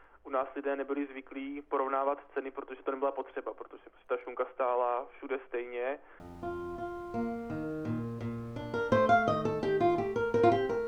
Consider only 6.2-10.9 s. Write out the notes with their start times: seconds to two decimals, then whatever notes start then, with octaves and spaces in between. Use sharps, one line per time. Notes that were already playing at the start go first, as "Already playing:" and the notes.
Already playing: F2
6.43 F4
6.78 F4
7.14 A#3
7.50 D#3
7.85 A#2
8.21 A#2
8.56 D4
8.74 A#4
8.92 A3 C5
9.09 F5
9.27 D#3 D#5
9.45 A4
9.62 D#3 G4
9.80 F4
9.98 A3 G4
10.16 A#4
10.34 C4 A#4
10.43 F4
10.52 G4
10.69 A3 A#4